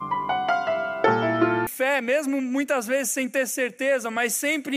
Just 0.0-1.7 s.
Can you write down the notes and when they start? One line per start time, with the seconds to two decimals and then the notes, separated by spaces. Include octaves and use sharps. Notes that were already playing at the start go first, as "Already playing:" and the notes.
Already playing: F2 D3 G3 C6 D6
0.11 B5
0.29 F#5
0.48 F5
0.67 E5
1.04 A#2 G3 A4
1.22 E4
1.41 F4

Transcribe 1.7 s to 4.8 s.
fé, mesmo muitas vezes sem ter certeza, mas sempre